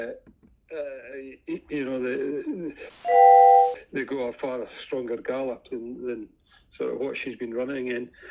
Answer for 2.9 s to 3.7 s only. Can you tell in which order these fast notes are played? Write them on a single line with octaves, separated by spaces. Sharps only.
F5 B4 G5